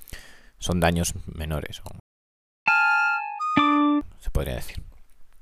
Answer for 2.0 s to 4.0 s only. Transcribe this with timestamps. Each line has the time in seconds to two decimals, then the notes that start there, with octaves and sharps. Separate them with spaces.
2.68 G#5 A5 F6
3.40 D#6
3.57 D4 D6